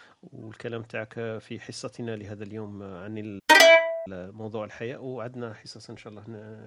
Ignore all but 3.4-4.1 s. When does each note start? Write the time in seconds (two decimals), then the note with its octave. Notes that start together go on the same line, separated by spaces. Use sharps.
3.50 D#4
3.55 G4
3.60 E4